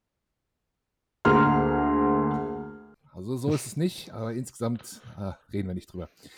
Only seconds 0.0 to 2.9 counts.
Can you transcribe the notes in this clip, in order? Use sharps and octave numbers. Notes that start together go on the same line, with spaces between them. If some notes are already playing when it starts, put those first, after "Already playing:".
D2 A#3 G#4 A#5 C6 F6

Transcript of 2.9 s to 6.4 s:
Also so ist es nicht, aber insgesamt ah, reden wir nicht drüber.